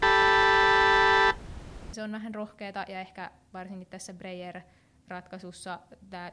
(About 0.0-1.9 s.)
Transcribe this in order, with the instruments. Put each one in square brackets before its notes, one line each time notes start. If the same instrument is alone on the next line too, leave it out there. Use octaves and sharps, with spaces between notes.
[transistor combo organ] G4 A4 A5 B5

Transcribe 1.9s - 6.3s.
se on vähän rohkeata ja ehkä varsinkin tässä Breyer-ratkaisussa tämä